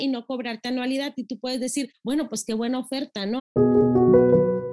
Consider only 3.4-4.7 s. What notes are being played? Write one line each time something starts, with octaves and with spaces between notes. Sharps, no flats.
B2 G#4
G#4
B2
F#4
F#3
B4
F#3 B4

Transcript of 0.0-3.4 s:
y no cobrarte anualidad y tú puedes decir, bueno, pues qué buena oferta, ¿no?